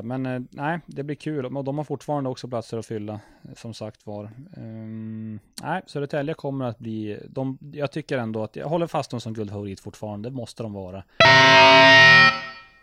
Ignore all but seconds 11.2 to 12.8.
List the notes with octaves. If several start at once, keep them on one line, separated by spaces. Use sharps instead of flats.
E5 A#5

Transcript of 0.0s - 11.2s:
Men eh, nej, det blir kul. Och de har fortfarande också platser att fylla, som sagt var. Um, nej, Södertälje kommer att bli... De, jag tycker ändå att jag håller fast dem som guldfavorit fortfarande. Det måste de vara